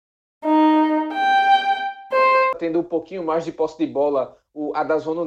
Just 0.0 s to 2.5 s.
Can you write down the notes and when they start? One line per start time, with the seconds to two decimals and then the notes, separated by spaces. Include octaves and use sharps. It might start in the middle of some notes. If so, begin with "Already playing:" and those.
0.45 D#4
1.13 G5
2.12 C5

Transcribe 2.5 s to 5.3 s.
tendo um pouquinho mais de posse de bola, o, a Dazon não